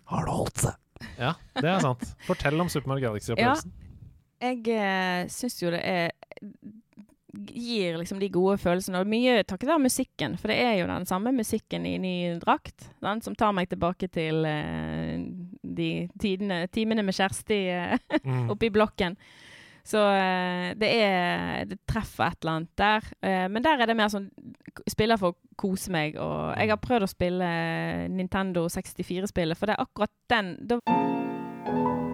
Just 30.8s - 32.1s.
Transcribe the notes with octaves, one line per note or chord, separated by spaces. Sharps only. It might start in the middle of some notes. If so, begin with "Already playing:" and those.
C#3 F3 A#3 A5
E2 B2 G#3 B3 G#5
A5
B5